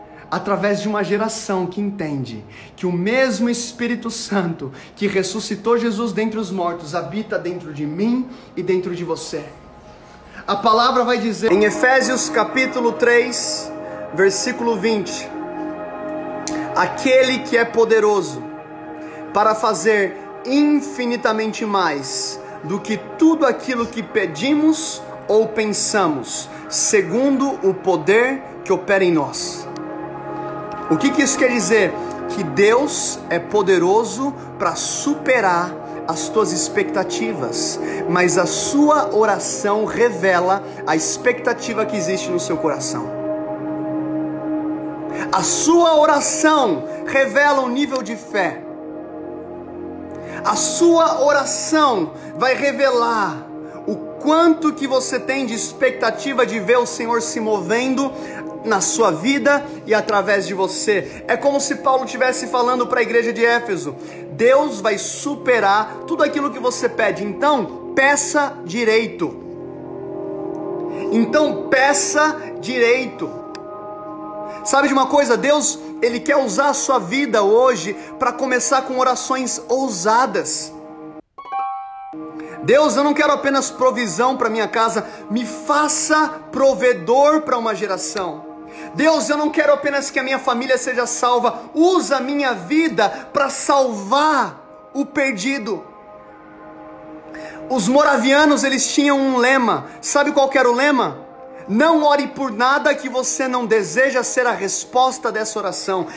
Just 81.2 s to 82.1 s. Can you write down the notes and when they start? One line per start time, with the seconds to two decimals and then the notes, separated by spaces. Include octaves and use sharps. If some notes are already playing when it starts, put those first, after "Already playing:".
81.38 C#6
81.45 B5
81.52 G5
81.59 E6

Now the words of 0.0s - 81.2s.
Através de uma geração que entende que o mesmo Espírito Santo que ressuscitou Jesus dentre os mortos habita dentro de mim e dentro de você. A palavra vai dizer em Efésios capítulo 3, versículo 20 aquele que é poderoso para fazer infinitamente mais do que tudo aquilo que pedimos ou pensamos, segundo o poder que opera em nós. O que, que isso quer dizer? Que Deus é poderoso para superar as tuas expectativas, mas a sua oração revela a expectativa que existe no seu coração. A sua oração revela um nível de fé. A sua oração vai revelar o quanto que você tem de expectativa de ver o Senhor se movendo na sua vida e através de você. É como se Paulo estivesse falando para a igreja de Éfeso: Deus vai superar tudo aquilo que você pede. Então, peça direito. Então, peça direito. Sabe de uma coisa? Deus, ele quer usar a sua vida hoje para começar com orações ousadas.